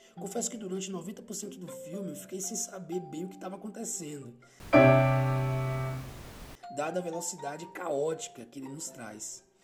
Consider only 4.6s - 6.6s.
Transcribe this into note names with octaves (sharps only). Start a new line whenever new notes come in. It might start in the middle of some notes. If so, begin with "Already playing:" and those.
C3 D4 G4 C#5 E5 D7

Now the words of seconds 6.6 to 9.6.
dada a velocidade caótica que ele nos traz.